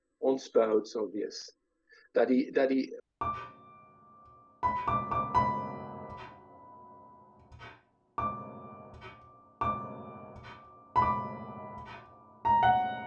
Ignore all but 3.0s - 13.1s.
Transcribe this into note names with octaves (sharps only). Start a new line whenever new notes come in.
D6
B5
D6
D6
B5
D6
D6
B5
D6
A#5
F#5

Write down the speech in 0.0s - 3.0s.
ons behoud sal wees. Dat die dat die